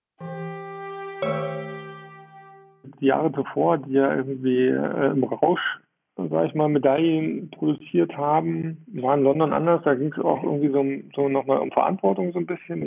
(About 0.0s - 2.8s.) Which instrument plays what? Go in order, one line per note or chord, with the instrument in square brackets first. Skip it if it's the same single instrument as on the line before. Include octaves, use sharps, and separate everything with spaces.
[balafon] E3 [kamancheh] G4
[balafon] D#3 A3 C5 [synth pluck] C#5 E6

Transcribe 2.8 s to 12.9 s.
die Jahre zuvor, die ja irgendwie äh, im Rausch, sag ich mal, Medaillen produziert haben, war in London anders. Da ging es auch irgendwie so, so nochmal um Verantwortung so ein bisschen.